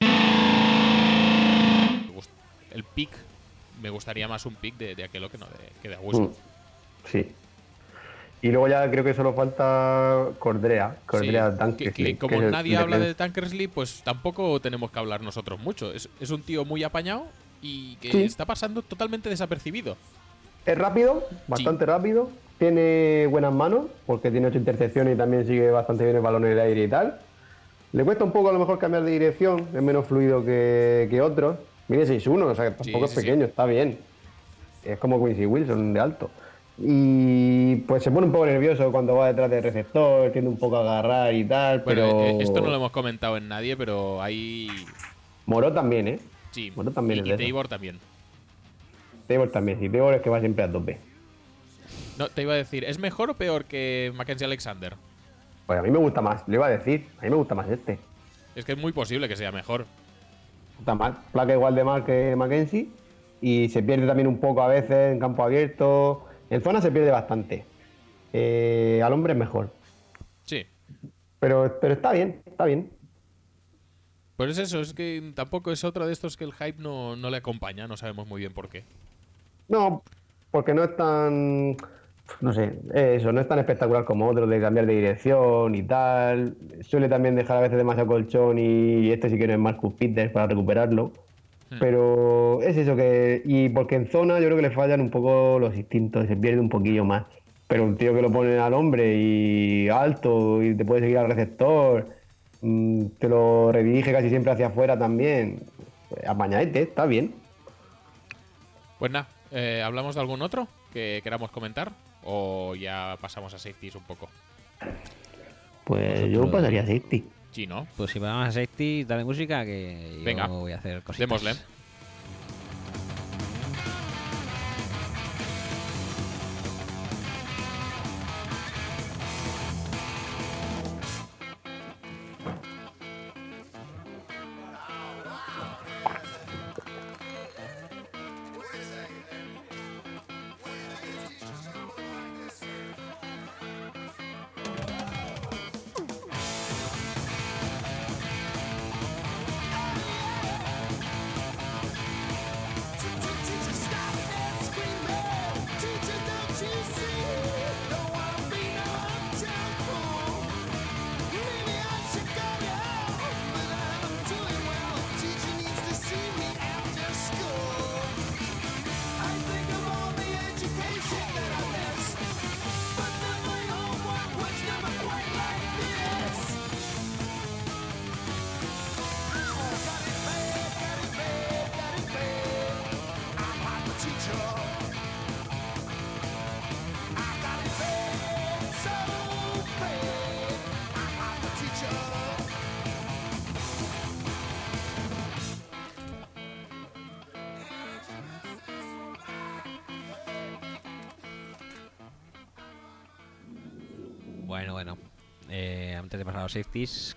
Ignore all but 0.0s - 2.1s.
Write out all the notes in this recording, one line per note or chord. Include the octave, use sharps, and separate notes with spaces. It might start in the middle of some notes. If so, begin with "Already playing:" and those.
A3 B3